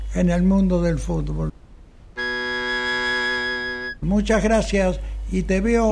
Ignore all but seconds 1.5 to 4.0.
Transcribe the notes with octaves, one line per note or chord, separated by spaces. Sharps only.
B2 G#6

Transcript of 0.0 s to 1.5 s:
en el mundo del fútbol.